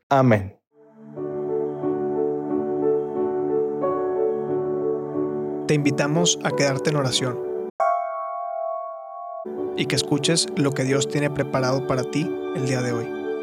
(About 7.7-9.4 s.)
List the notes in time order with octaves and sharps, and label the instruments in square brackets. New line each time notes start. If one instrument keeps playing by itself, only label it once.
[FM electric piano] E5 F5 G5 C#6